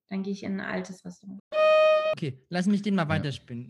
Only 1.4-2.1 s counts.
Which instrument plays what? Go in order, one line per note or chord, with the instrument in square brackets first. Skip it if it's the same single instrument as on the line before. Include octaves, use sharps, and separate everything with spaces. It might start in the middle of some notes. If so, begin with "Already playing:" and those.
[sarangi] D#5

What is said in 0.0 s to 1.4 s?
Dann gehe ich in ein altes Restaurant.